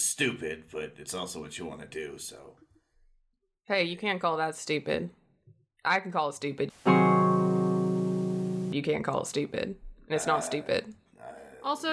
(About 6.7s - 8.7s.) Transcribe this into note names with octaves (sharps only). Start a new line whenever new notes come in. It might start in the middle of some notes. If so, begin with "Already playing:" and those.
C3 D#3 F#3 G#4 C6 C#6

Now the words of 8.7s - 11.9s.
You can't call it stupid. And it's not stupid. Also,